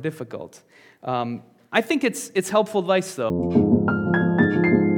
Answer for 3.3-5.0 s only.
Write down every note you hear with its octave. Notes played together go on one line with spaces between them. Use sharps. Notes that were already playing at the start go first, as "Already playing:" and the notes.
Already playing: F2
F3
G#2
G#2
F3 F6
F3
G#6
F3
G#2 A6
F3
C7
G#2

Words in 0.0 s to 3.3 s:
difficult. Um, I think it's, it's helpful advice, though.